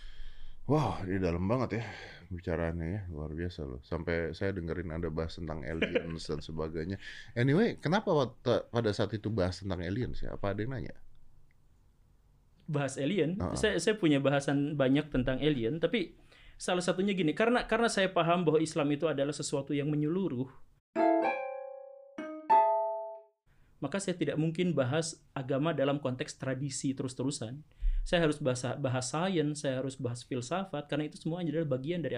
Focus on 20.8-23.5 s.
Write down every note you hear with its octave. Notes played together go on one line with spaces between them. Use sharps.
E4 G#4 A4 F5
C5 C#5 G5 G#5
D#4
G#4 E5 A5